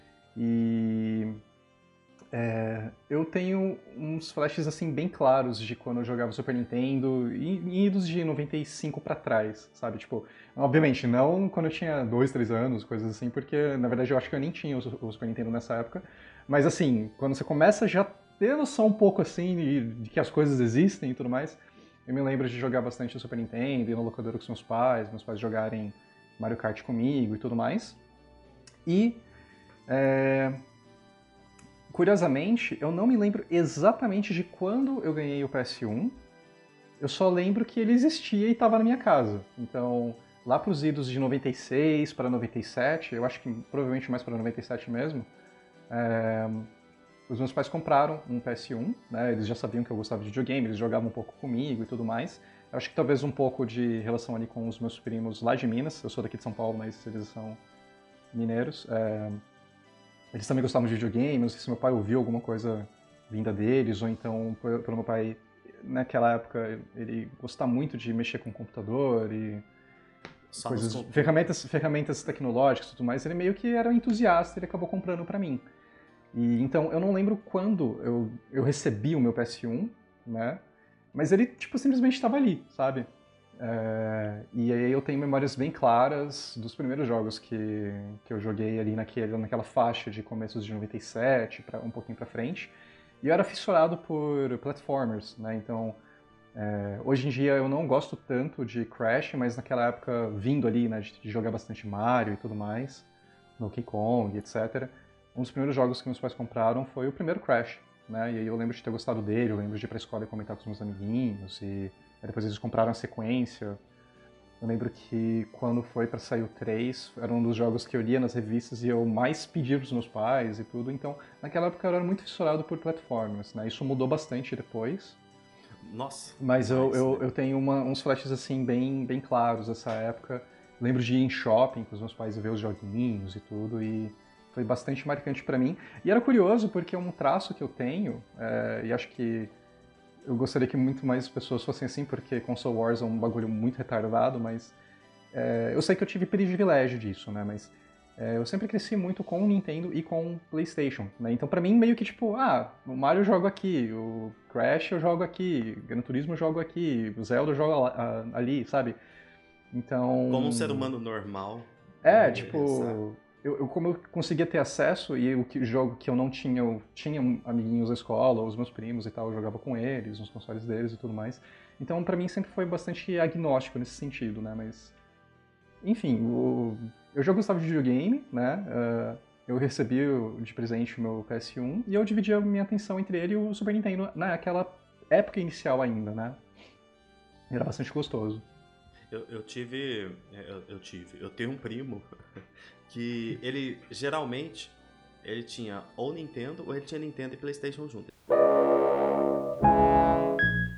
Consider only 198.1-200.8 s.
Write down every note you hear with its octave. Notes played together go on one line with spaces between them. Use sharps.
C#2 B4 D5 D#5
G#1 C#2 C#3 E3 G#3 G#5
A#1 G#6